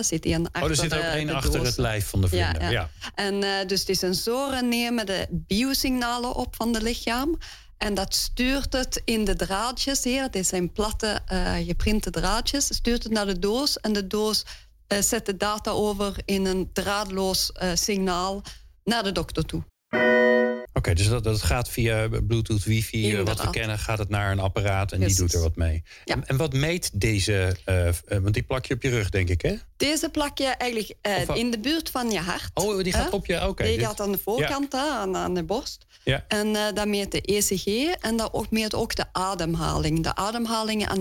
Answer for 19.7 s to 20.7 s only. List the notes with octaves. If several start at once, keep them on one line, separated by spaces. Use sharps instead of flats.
A#3 F#4 B4 D#5